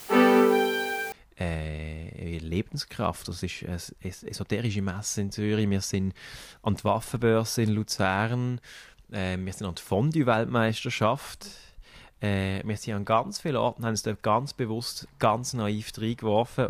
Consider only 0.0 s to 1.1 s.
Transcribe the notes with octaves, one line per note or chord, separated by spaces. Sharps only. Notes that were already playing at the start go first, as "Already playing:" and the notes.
G3 B3 G4 A4
G5